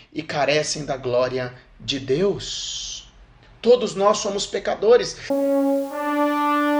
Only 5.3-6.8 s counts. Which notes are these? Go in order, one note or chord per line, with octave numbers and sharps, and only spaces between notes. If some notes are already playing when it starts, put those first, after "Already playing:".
Already playing: C#4
D4